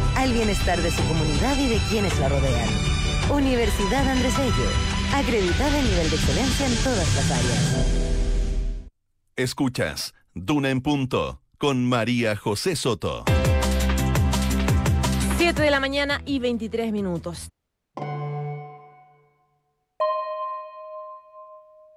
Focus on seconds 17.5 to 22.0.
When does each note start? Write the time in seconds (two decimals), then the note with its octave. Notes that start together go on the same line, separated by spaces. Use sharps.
17.97 D3 F#5 C6
20.00 D#5 C6